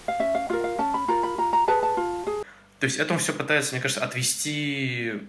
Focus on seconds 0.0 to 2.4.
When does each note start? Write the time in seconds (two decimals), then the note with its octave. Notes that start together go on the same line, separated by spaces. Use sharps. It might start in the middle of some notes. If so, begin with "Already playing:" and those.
0.08 F5
0.20 C#4 E5
0.35 F5
0.50 F4 A#4 F5
0.64 F5
0.79 C#4 A5
0.94 B5
1.08 F4 A#4 A#5
1.23 B5
1.38 F4 A#5
1.53 A#5
1.68 G#4 B4 A5
1.83 A5
1.97 F4
2.27 G#4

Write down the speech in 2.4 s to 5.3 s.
То есть это он все пытается, мне кажется, отвести